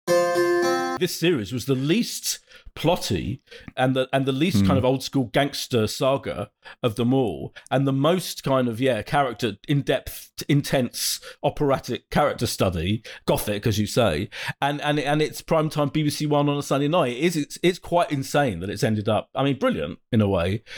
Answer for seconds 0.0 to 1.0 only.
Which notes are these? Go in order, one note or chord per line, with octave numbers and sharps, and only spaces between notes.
F3 C5
F4
C4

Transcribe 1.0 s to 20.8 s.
this series was the least plotty and the and the least Hmm. kind of old school gangster saga of them all, and the most kind of yeah character in depth, intense operatic character study, gothic as you say, and and and it's primetime BBC One on a Sunday night. It is it's it's quite insane that it's ended up. I mean, brilliant in a way,